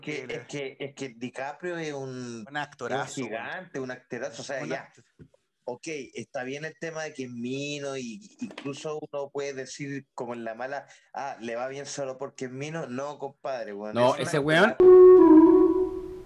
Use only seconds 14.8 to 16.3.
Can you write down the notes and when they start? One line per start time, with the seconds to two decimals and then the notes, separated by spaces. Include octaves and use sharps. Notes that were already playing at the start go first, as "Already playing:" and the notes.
Already playing: F#4
15.18 E4
15.27 D#4
15.37 E4
15.47 F#4